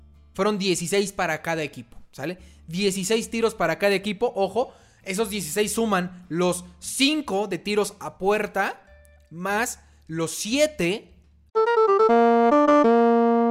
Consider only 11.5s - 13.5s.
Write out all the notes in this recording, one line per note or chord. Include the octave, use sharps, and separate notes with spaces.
A4
A#4
A4
G4
A4
A#3
D4
D4
A#3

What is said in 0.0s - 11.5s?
fueron 16 para cada equipo. ¿Sale? 16 tiros para cada equipo. Ojo, esos 16 suman los 5 de tiros a puerta más los 7